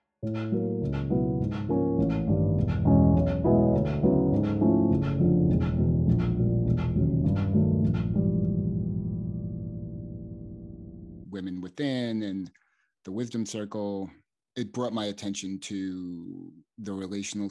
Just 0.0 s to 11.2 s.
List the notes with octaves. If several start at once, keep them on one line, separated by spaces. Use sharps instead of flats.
A2
F#3 A#3
C#2
B2 F#3 B3 E4
G#2
F3 A#3 C#4
A1
G2 D#3 G3
E1
E2 B2 G#3 C#4
B1
B2 G#3 B3 E4
D2
C#3 F#3 B3 E4
G#2
F3 A3 C#4 E4
F#1
F2 D3 F3
E1
E2 B2
A#1
A#2 G3
E1
D#2 C#3 F#3
G2
D#3 F#3 A3
A#1
G#2 E3 G3